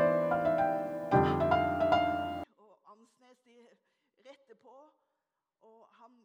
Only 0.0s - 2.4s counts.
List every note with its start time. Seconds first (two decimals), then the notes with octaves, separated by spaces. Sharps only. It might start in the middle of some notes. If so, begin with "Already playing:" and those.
Already playing: E3 B3 C5 D5 E5
0.31 F5
0.45 E5
0.58 G5
1.11 F2 D3 G3 D4 G5
1.40 E5
1.51 F5
1.80 E5
1.92 F5